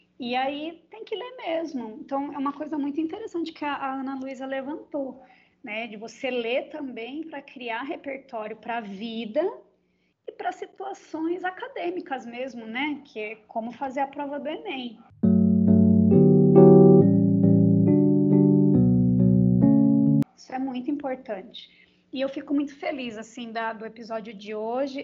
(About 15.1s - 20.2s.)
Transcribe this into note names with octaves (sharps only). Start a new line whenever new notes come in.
G2 F#3 A3
G2 F#3 A3
D3 F#3 B3 E4 G4
D3 F#3 B3 E4 G4
A2 E3 G3 C#4
A2 E3 G3 C#4
D3 G3 D4 F#4
D3 G3 D4 F#4
C#2 B2 F#3 B3
C#2 B2 F#3 B3
D3 A3 C#4
D3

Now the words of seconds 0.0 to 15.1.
E aí tem que ler mesmo. Então é uma coisa muito interessante que a, a Ana Luísa levantou né? De você ler também para criar repertório para a vida e para situações acadêmicas mesmo, né? Que é como fazer a prova do Enem.